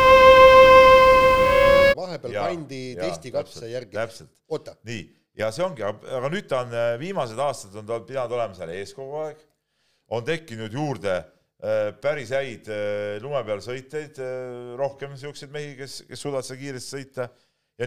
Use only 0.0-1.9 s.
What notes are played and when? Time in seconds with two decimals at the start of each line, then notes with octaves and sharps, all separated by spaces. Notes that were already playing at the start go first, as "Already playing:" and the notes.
Already playing: C5
1.48 C#5